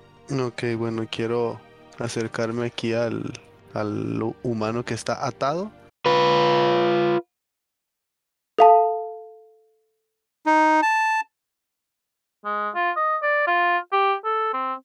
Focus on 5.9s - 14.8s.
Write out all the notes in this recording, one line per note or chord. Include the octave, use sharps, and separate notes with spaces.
F4 B4
A4 F5 A5
D#4
A5
G#3
F4
D#5
D5
F4
G4
A4
C4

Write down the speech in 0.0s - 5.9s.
Ok, bueno, quiero acercarme aquí al, al hu- humano que está atado,